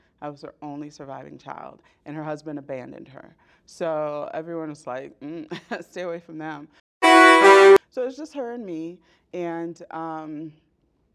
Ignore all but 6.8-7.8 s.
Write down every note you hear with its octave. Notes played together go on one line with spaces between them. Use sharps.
E4 F#4 B4
G3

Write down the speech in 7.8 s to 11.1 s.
So it was just her and me, and um,